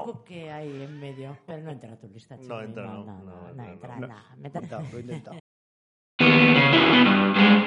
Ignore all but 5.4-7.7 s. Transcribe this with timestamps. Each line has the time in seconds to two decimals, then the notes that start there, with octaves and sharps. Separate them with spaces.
6.20 D#2 B3
6.56 C#3
6.73 F#2 E3
6.93 B2
7.06 G2
7.36 G2 G#3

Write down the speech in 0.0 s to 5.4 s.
poco que hay en medio, pero no entra a tu lista. No Chermi, entra, no, no, no, no, no, entra, no. no. Lo intentado, lo he intentado.